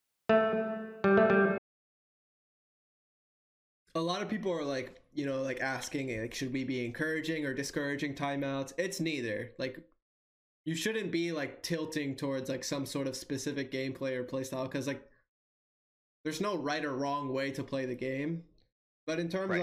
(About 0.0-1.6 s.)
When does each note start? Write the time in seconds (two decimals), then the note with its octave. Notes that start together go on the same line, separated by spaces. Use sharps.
0.29 A3
1.04 G3
1.17 A3
1.30 G3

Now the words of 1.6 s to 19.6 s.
A lot of people are like, you know, like asking, like, should we be encouraging or discouraging timeouts? It's neither. Like, you shouldn't be like tilting towards like some sort of specific gameplay or playstyle because like, there's no right or wrong way to play the game. But in terms Right.